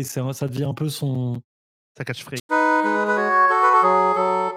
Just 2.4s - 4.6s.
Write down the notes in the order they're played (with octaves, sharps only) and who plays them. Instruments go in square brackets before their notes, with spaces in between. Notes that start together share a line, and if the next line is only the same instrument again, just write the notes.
[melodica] D#4 B4
G#3 B4
B4
F#4 C#5
F#4 A4
B4
A4
F#3 G#4
F#3 A4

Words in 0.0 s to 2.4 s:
ça devient un peu son, ça catchphrase.